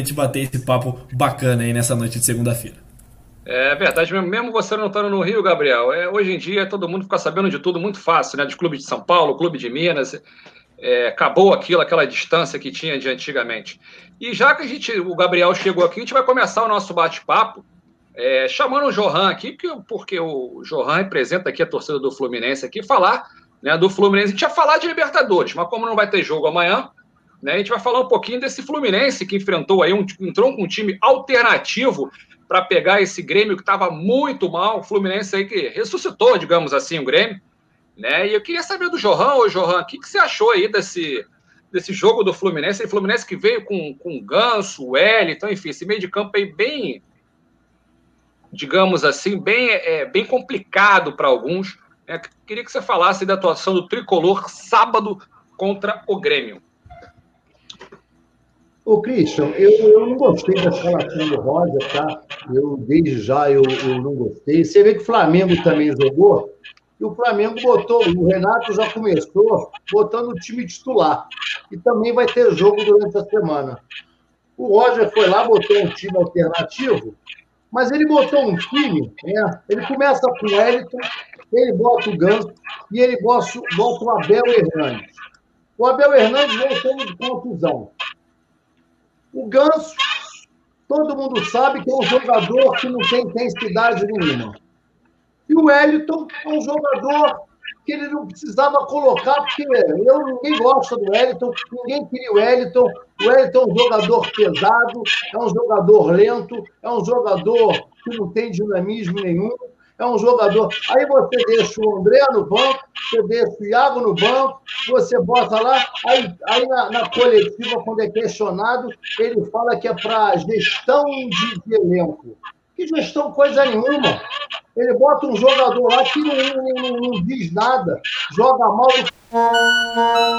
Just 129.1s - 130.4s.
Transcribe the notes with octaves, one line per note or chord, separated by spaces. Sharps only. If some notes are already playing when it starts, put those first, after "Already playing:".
A#3
F#6
A#3
E6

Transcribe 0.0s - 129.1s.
gente bater esse papo bacana aí nessa noite de segunda-feira. É verdade, mesmo você não estando no Rio, Gabriel, é, hoje em dia todo mundo fica sabendo de tudo muito fácil, né? De clube de São Paulo, clube de Minas. é, acabou aquilo, aquela distância que tinha de antigamente. E já que a gente, o Gabriel chegou aqui, a gente vai começar o nosso bate-papo é, chamando o Johan aqui, porque o Johan representa aqui a torcida do Fluminense aqui, falar né, do Fluminense. A gente ia falar de Libertadores, mas como não vai ter jogo amanhã, né, a gente vai falar um pouquinho desse Fluminense que enfrentou aí, um, entrou com um time alternativo para pegar esse Grêmio que estava muito mal, o Fluminense aí que ressuscitou, digamos assim, o Grêmio. Né? E eu queria saber do Johan, ô Johan, o que, que você achou aí desse, desse jogo do Fluminense? O Fluminense que veio com, com Ganso, Wellington, enfim, esse meio de campo aí bem, digamos assim, bem, é, bem complicado para alguns. É, queria que você falasse da atuação do Tricolor sábado contra o Grêmio. Ô, Christian, eu, eu não gostei da escalação do Roger, tá? Eu, desde já, eu, eu não gostei. Você vê que o Flamengo também jogou, e o Flamengo botou, o Renato já começou botando o time titular. E também vai ter jogo durante a semana. O Roger foi lá, botou um time alternativo, mas ele botou um time, né? ele começa com o Wellington, ele bota o Ganso e ele bota, bota o Abel Hernandes. O Abel Hernandes voltou de contusão. O Ganso, todo mundo sabe que é um jogador que não tem intensidade nenhuma. E o Wellington é um jogador que ele não precisava colocar, porque eu, ninguém gosta do Wellington, ninguém queria o Wellington. O Wellington é um jogador pesado, é um jogador lento, é um jogador que não tem dinamismo nenhum, é um jogador. Aí você deixa o André no banco, você deixa o Iago no banco, você bota lá, aí, aí na, na coletiva, quando é questionado, ele fala que é para gestão de, de elenco. Que gestão coisa nenhuma. Ele bota um jogador lá que não, não, não, diz nada, joga mal do